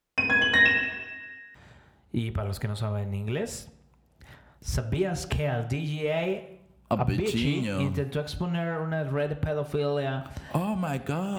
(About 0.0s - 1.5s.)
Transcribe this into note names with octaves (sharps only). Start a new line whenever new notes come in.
D#7
G#6
F#7
A#6
E7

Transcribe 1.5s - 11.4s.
Y para los que no saben inglés, ¿sabías que el DGA Avicii intentó exponer una red de pedofilia Oh my god.